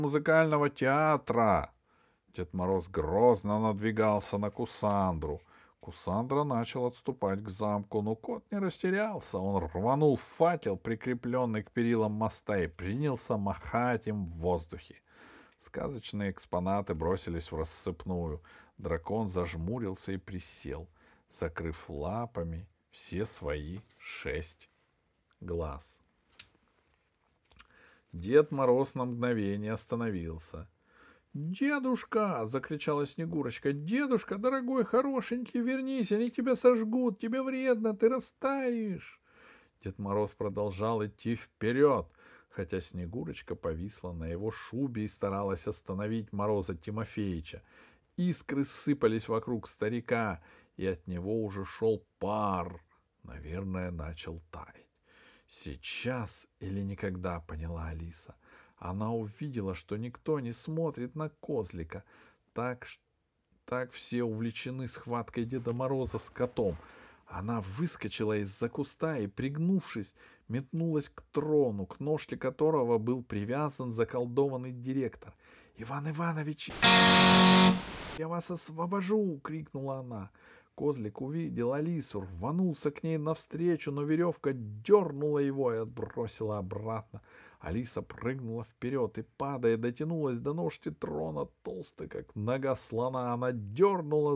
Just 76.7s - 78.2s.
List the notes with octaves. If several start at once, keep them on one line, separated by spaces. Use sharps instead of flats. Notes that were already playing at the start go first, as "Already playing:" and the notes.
F#3 A#3